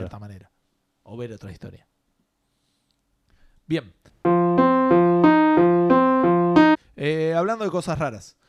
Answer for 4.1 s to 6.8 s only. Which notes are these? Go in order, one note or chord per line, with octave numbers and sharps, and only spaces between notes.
F3
C4
F3
D#4
F3
C4
F3
D#4